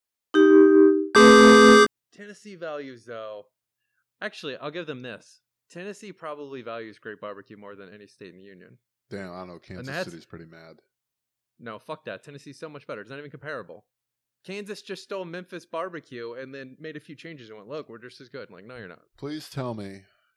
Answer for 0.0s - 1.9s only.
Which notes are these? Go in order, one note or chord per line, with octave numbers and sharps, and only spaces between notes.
D#4 G4
A3 C4 G#4 B4 D6 G6